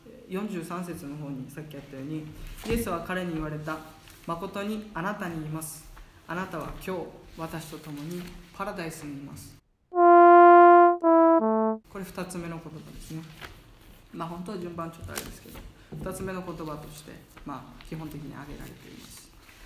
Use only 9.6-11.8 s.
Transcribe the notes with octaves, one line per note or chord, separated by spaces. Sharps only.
F4
E4
A3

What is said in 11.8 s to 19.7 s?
これ2つ目の言葉ですね。まあ本当は順番ちょっとあれですけど 2つ目の言葉として、まあ、基本的に挙げられています。